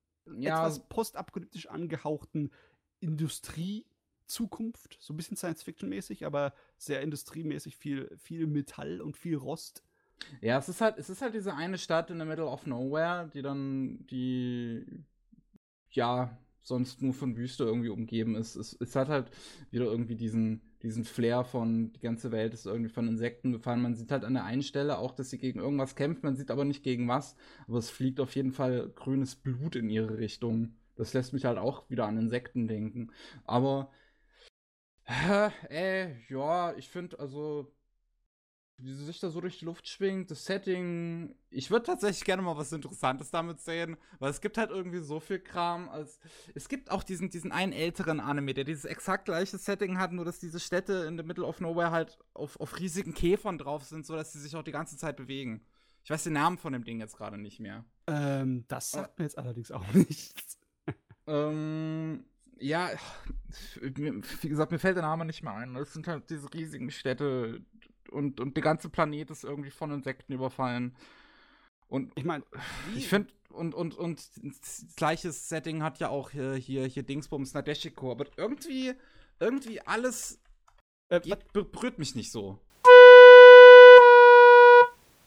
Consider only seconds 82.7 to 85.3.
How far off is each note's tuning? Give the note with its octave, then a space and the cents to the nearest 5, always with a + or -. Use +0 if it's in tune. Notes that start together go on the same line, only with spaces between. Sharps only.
B4 +5
B4 -30